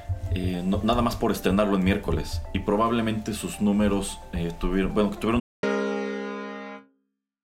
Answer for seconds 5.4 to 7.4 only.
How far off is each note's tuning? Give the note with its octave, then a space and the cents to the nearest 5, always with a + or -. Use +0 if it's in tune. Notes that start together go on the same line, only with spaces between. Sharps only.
G#3 -30 C#4 -40 A#4 +0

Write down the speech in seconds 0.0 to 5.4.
Eh, nada más por estrenarlo en miércoles y probablemente sus números eh, tuvieron bueno tuvieron